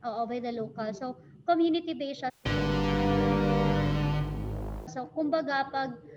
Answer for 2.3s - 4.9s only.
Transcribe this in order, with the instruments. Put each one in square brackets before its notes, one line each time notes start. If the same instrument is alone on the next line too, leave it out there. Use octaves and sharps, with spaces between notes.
[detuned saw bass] G#1 [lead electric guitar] D3 [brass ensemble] G3 A#3 B4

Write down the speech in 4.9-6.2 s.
So, kumbaga, pag